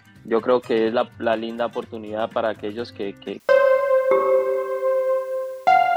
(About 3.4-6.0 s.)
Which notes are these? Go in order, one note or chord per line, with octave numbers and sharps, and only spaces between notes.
C5 C#5
G4
F5 F#5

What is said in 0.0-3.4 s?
yo creo que es la, linda oportunidad para aquellos que,